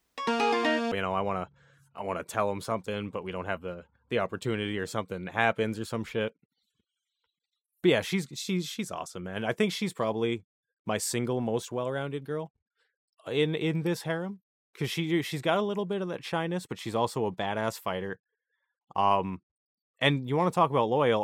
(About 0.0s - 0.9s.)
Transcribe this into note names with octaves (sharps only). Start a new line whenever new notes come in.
C#5
A#3 A#4
G#4
F4
D#4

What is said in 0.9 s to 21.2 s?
you know, I want to I want to tell them something, but we don't have the the opportunity or something happens or some shit. But yeah, she's she's she's awesome, man. I think she's probably my single most well-rounded girl in in this harem cuz she she's got a little bit of that shyness, but she's also a badass fighter. Um and you want to talk about loyal?